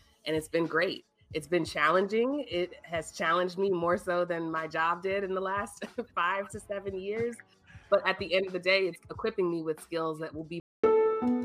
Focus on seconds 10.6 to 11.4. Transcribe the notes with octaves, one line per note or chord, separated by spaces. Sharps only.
A4
B3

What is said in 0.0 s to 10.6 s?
And it's been great. It's been challenging. It has challenged me more so than my job did in the last five to seven years. But at the end of the day, it's equipping me with skills that will be